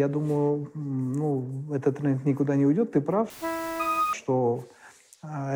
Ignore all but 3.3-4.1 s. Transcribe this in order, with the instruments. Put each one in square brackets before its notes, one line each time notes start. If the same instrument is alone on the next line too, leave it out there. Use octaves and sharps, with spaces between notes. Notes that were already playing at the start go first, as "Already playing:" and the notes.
[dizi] E4
[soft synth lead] D#6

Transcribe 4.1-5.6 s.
что а,